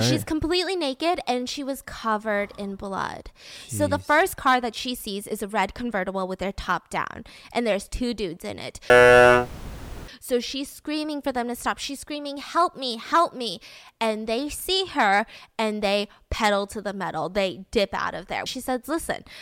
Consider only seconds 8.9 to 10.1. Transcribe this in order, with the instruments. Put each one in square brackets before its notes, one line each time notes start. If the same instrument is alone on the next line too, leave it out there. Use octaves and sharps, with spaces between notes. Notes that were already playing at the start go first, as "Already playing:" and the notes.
Already playing: [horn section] B2